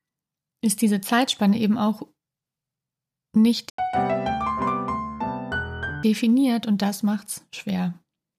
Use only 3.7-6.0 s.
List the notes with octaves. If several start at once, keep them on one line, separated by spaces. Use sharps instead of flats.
F#5
C3 G3 B3 F#5
E5
D2 G5
D6
C6
C3 G3 B3 C6
D6
D2 C6
C3 G3 B3 A5
E1 F#6
D3 G6